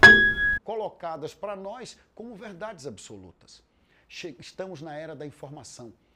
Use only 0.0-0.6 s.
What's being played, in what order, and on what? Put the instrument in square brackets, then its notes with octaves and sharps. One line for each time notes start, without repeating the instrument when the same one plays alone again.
[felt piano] G#6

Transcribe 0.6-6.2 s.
colocadas para nós como verdades absolutas. Estamos na era da informação.